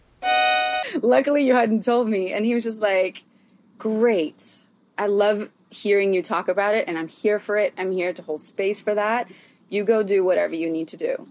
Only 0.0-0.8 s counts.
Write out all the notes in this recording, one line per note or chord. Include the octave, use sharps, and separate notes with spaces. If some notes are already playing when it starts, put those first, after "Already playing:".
D#5 F#5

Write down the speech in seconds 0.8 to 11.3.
Luckily, you hadn't told me. And he was just like, great. I love hearing you talk about it, and I'm here for it. I'm here to hold space for that. You go do whatever you need to do.